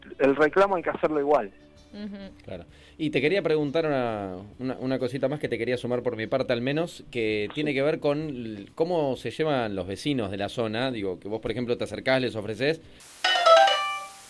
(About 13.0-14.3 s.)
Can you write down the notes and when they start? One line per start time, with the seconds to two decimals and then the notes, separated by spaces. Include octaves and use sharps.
13.24 F#4
13.35 F5
13.46 E5
13.57 G5
13.67 D5